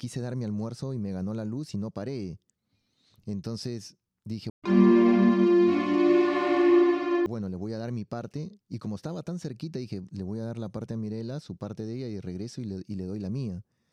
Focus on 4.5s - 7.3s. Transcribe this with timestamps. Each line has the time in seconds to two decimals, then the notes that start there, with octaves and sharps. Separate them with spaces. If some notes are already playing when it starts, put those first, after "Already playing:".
4.65 G3 A#3 F4
5.67 D4 F#4